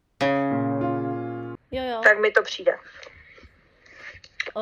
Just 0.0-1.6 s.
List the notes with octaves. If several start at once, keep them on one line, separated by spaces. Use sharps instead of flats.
C#3 C#4
A#2
F4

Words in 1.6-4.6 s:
Jo, jo. Tak mi to přijde. Uh.